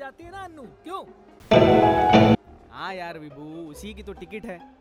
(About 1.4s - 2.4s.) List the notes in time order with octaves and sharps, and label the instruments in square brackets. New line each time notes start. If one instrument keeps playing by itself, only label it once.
[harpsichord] E2 B2 A3 [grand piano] E5
[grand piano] F#5
G#5
F#5
F#5
[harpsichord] A2 E3 A3 C#4 [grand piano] E5